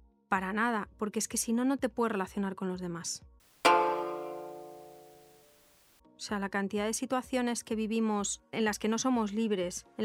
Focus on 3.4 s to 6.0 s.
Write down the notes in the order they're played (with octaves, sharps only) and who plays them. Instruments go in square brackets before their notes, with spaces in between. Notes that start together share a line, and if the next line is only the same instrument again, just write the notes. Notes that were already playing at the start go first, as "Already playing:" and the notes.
[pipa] D3 F3